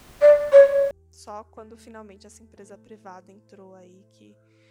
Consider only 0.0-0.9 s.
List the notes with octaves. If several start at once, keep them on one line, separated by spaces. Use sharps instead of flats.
D5
C#5